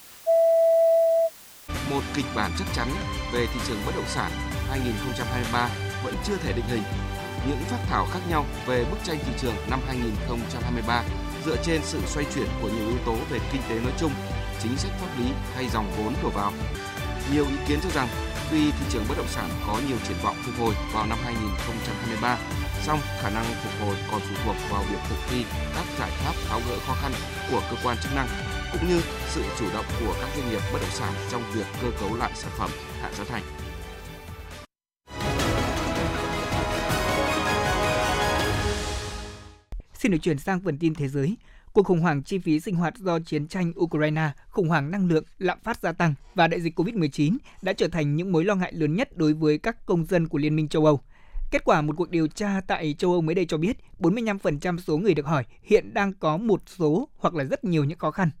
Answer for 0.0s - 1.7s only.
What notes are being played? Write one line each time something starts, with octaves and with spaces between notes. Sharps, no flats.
E5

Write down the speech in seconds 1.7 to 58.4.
một kịch bản chắc chắn về thị trường bất động sản 2023 vẫn chưa thể định hình. Những phát thảo khác nhau về bức tranh thị trường năm 2023 dựa trên sự xoay chuyển của nhiều yếu tố về kinh tế nói chung, chính sách pháp lý hay dòng vốn đổ vào. Nhiều ý kiến cho rằng tuy thị trường bất động sản có nhiều triển vọng phục hồi vào năm 2023, song khả năng phục hồi còn phụ thuộc vào việc thực thi các giải pháp tháo gỡ khó khăn của cơ quan chức năng cũng như sự chủ động của các doanh nghiệp bất động sản trong việc cơ cấu lại sản phẩm hạ giá thành. Xin được chuyển sang phần tin thế giới. Cuộc khủng hoảng chi phí sinh hoạt do chiến tranh Ukraine, khủng hoảng năng lượng, lạm phát gia tăng và đại dịch COVID-19 đã trở thành những mối lo ngại lớn nhất đối với các công dân của Liên minh châu Âu. Kết quả một cuộc điều tra tại châu Âu mới đây cho biết 45% số người được hỏi hiện đang có một số hoặc là rất nhiều những khó khăn